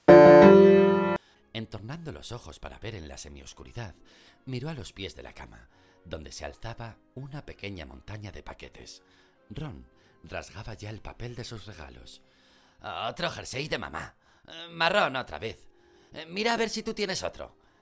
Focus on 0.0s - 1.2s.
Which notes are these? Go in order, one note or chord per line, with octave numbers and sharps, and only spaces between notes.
D3 F3
F3
G3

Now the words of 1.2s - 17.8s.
Entornando los ojos para ver en la semioscuridad, miró a los pies de la cama, donde se alzaba una pequeña montaña de paquetes. Ron rasgaba ya el papel de sus regalos. Otro jersey de mamá. Marrón otra vez. Mira a ver si tú tienes otro.